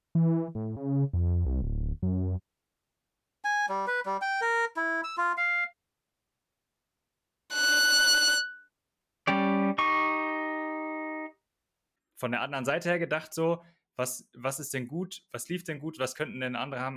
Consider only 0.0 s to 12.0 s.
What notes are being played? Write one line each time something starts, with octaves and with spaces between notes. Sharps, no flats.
E3
A2
C#3
F2
C2
D1
F#2
G#5
G3
B4
G3
G5
A#4
E4
E6
F4
F5
F#6
G3 C#4 G4 D5
D#4 G4 C#6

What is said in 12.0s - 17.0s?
von der anderen Seite her gedacht so, was, was ist denn gut, was lief denn gut, was könnten denn andere haben?